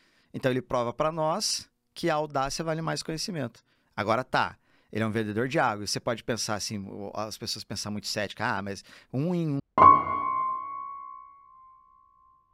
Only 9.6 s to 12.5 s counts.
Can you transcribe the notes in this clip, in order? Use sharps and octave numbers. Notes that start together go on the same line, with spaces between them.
C6 C#6